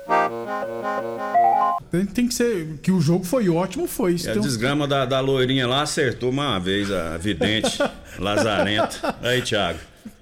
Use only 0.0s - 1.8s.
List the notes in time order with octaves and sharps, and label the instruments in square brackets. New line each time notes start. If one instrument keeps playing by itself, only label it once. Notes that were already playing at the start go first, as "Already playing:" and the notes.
Already playing: [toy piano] C#5
[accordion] F3 A#3 D#4 G4
A#2
G#3 C4
[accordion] A#2 [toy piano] C#5
[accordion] G#3 C4
[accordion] A#2 [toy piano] C#5
[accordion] G#3 C4
[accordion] A#2 [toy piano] F5
[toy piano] G5
[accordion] G#3 C4 [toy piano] G#5
[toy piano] C6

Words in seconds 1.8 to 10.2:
É. Tem, tem, que ser. Que o jogo foi ótimo, foi isso. E a desgrama da, da loirinha lá acertou uma vez a vidente, Lazarento. Aí, Thiago.